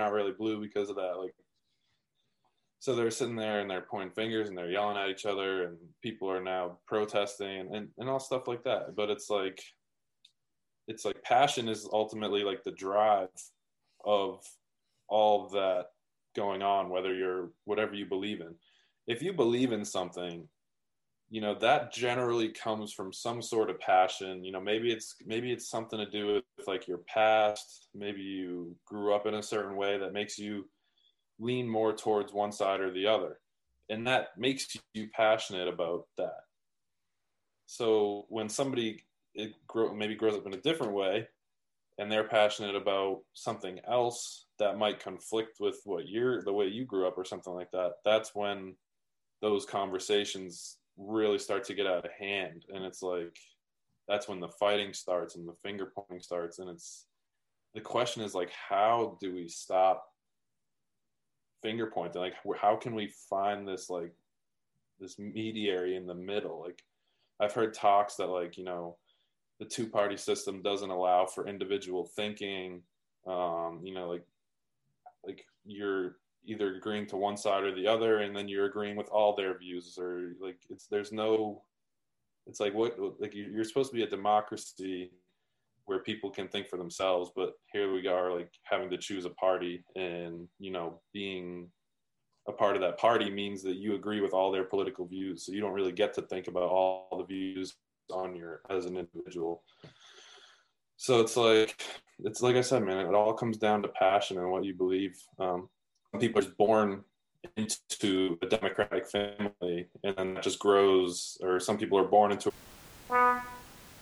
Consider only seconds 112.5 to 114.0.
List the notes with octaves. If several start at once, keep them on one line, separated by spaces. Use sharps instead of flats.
B3